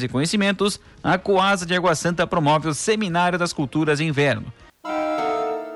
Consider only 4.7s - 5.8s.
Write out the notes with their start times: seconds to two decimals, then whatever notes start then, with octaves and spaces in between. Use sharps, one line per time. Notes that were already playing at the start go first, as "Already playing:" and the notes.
4.85 D#4 G4 F5 F#5 B5 E6
5.18 A#3 D#4 E4 A4 F#5